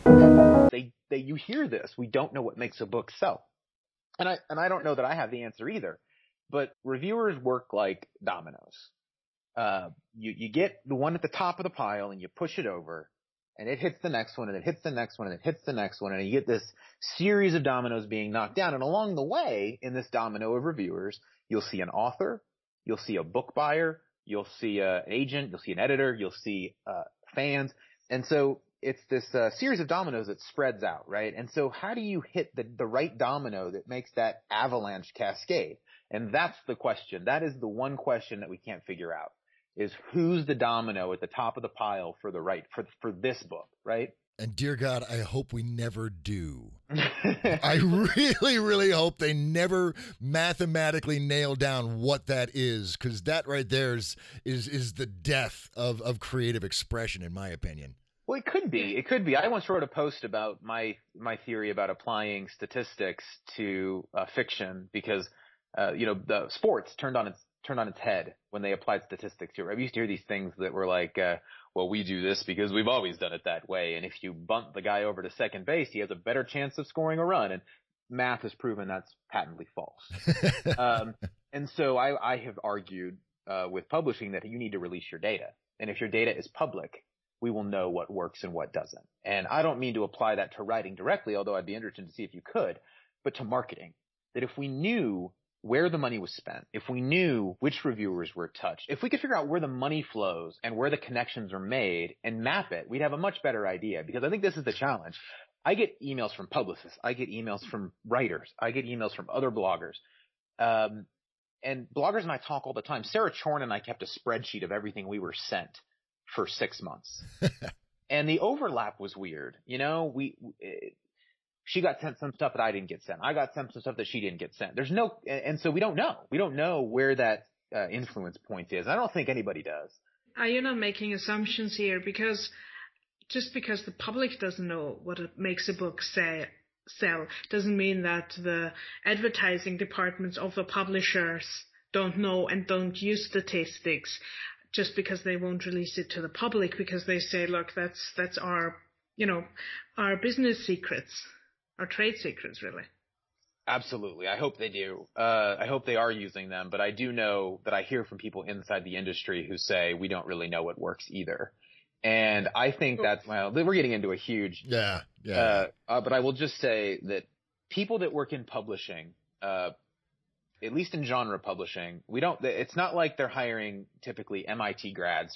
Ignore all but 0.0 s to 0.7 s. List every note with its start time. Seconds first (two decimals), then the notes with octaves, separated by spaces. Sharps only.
0.06 E2 D#3 B3 B4
0.21 D#4 D#5
0.38 D#4 D#5
0.54 C#4